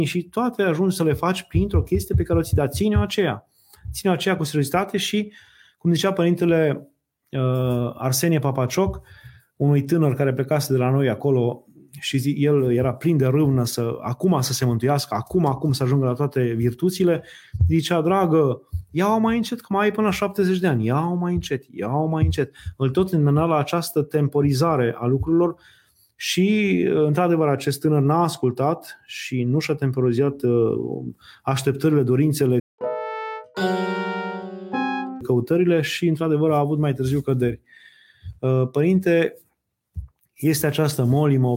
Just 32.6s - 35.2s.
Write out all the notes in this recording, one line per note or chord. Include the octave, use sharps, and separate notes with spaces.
A4 B4 D#5
F#3 G3 A#4 F#6
C4 G#5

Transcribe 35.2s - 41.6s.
căutările și, într-adevăr, a avut mai târziu căderi. Uh, părinte, este această molimă o